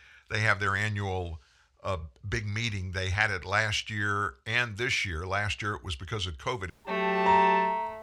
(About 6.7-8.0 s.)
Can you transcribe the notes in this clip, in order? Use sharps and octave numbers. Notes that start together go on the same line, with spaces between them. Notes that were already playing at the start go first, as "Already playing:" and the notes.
F#3 A3 G4 A5
A#5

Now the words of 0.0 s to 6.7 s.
They have their annual uh, big meeting. They had it last year and this year. Last year it was because of COVID.